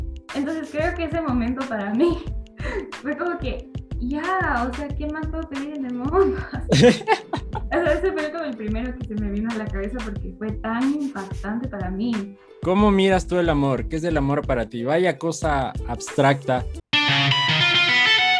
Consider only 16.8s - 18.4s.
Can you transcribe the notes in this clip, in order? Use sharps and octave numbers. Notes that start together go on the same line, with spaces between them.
D4
C#3
B5
D#3
F4
F4
B3
A4
F#5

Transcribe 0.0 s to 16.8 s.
Entonces creo que ese momento para mí fue como que, ya, o sea, ¿qué más puedo pedir en el mundo? o sea, ese fue como el primero que se me vino a la cabeza porque fue tan impactante para mí. ¿Cómo miras tú el amor? ¿Qué es el amor para ti? Vaya cosa abstracta